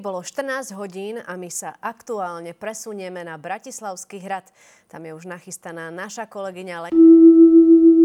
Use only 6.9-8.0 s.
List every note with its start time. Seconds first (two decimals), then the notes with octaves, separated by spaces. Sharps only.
6.92 E4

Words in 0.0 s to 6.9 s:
bolo 14 hodín a my sa aktuálne presunieme na Bratislavský hrad. Tam je už nachystaná naša kolegyňa